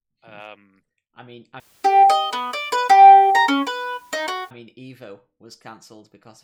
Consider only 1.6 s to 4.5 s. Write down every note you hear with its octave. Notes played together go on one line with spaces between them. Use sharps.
G4
D#5
B3
D5
B4
G4
A#5
C#4
B4
D#4
F#4